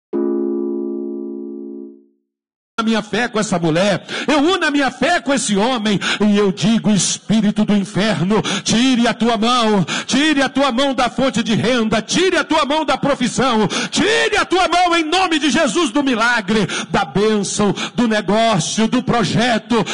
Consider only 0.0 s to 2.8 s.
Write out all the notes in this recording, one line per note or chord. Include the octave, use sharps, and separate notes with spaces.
A3 C#4 F4 G#4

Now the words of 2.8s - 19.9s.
a minha fé com essa mulher, eu uno a minha fé com esse homem, e eu digo, espírito do inferno, tire a tua mão, tire a tua mão da fonte de renda, tire a tua mão da profissão, tire a tua mão em nome de Jesus do milagre, da bênção, do negócio, do projeto,